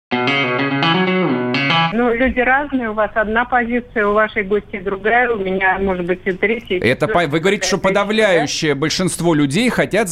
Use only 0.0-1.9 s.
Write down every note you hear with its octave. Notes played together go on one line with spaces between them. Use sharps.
B2
C#3
B2
C#3
C#3
E3
F#3
F#3
B2
C#3
E3